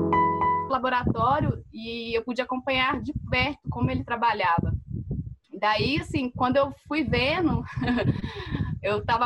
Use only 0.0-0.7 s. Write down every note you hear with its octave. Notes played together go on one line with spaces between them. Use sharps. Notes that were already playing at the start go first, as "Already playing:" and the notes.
Already playing: F#2 E3 G#3
B5
B5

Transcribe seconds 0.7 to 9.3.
laboratório e eu pude acompanhar de perto como ele trabalhava. Daí, assim, quando eu fui vendo, eu estava